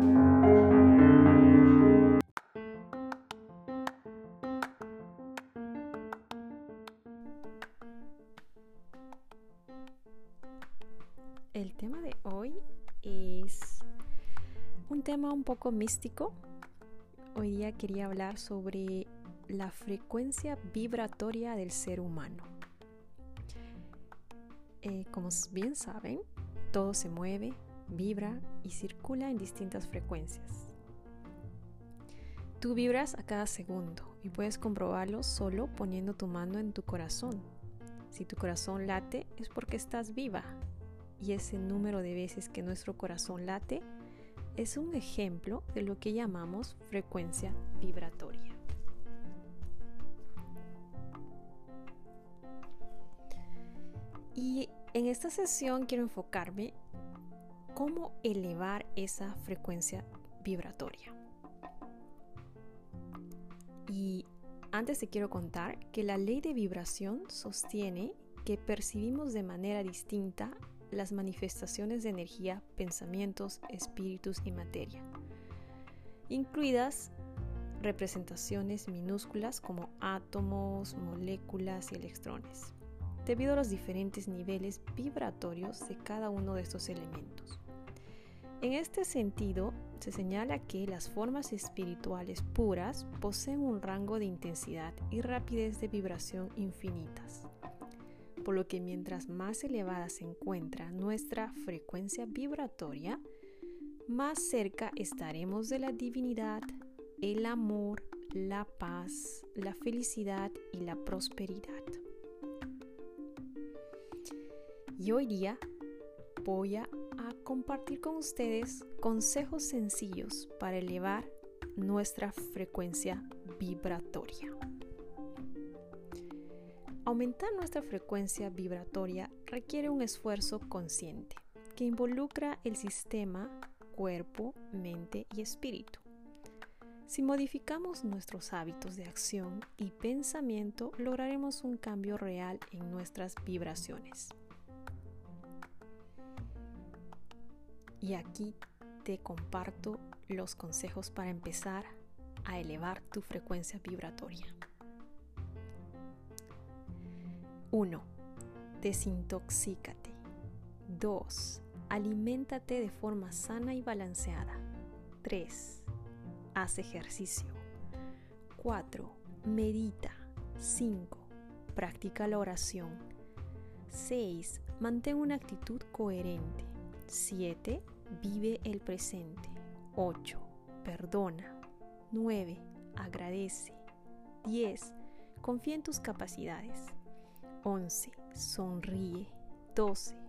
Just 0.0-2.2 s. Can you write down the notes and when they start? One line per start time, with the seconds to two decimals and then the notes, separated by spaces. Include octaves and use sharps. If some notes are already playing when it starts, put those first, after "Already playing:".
Already playing: F2 F3 G#3
0.15 F#1
0.43 G#3 F5
0.71 F2
0.98 D3
1.26 F2
1.53 D3
1.80 G#3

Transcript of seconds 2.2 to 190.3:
El tema de hoy es un tema un poco místico. Hoy día quería hablar sobre la frecuencia vibratoria del ser humano. Eh, como bien saben, todo se mueve, vibra y circula en distintas frecuencias. Tú vibras a cada segundo y puedes comprobarlo solo poniendo tu mano en tu corazón. Si tu corazón late es porque estás viva y ese número de veces que nuestro corazón late es un ejemplo de lo que llamamos frecuencia vibratoria. Y en esta sesión quiero enfocarme cómo elevar esa frecuencia vibratoria. Y antes te quiero contar que la ley de vibración sostiene que percibimos de manera distinta las manifestaciones de energía, pensamientos, espíritus y materia, incluidas representaciones minúsculas como átomos, moléculas y electrones, debido a los diferentes niveles vibratorios de cada uno de estos elementos. En este sentido, se señala que las formas espirituales puras poseen un rango de intensidad y rapidez de vibración infinitas por lo que mientras más elevada se encuentra nuestra frecuencia vibratoria, más cerca estaremos de la divinidad, el amor, la paz, la felicidad y la prosperidad. Y hoy día voy a, compartir con ustedes consejos sencillos para elevar nuestra frecuencia vibratoria. Aumentar nuestra frecuencia vibratoria requiere un esfuerzo consciente que involucra el sistema cuerpo, mente y espíritu. Si modificamos nuestros hábitos de acción y pensamiento, lograremos un cambio real en nuestras vibraciones. Y aquí te comparto los consejos para empezar a elevar tu frecuencia vibratoria. 1. Desintoxícate. 2. Aliméntate de forma sana y balanceada. 3. Haz ejercicio. 4. Medita. 5. Practica la oración. 6. Mantén una actitud coherente. 7. Vive el presente. 8. Perdona. 9. Agradece. 10. Confía en tus capacidades. 11. Sonríe. 12.